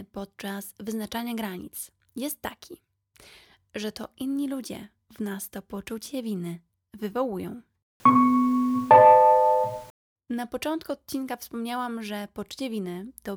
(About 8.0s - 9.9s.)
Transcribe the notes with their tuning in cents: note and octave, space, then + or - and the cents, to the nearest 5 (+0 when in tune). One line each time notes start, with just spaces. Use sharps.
B3 +30 C#6 +0
C5 -40 D#5 -30 A5 +0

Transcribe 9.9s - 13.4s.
Na początku odcinka wspomniałam, że poczucie winy to